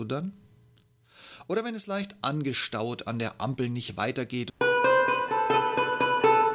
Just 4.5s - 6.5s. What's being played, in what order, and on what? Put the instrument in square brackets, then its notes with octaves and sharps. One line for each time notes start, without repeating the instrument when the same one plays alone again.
[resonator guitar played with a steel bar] B4
C5
B4
A4
A4
B4
B4
B4
A4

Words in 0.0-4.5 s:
dann? Oder wenn es leicht angestaut an der Ampel nicht weitergeht